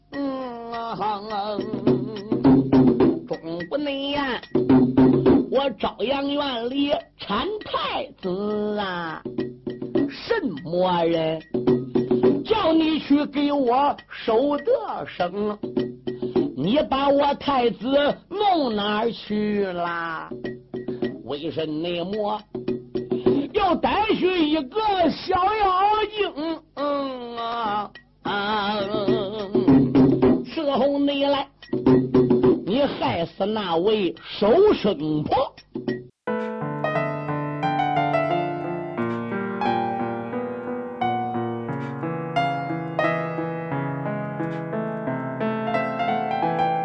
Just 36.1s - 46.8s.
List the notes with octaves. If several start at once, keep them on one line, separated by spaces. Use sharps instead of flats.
A3 B4
D3
D#5
D3 E5
D3
D3 G5
F#5
D3 F5
E5
F3 F5
F3
A#2
G3
G#5
A#2 G5
A#2
B3
B3
A#2 F#5
A#2
C#3
E3
C#3 F5
E3
D#5
E3 E5
E3
C#3
G#3
E3
A3
C3
A3
F5
C4 E5
F5
A3 F#5
G5
E3 G#5
G5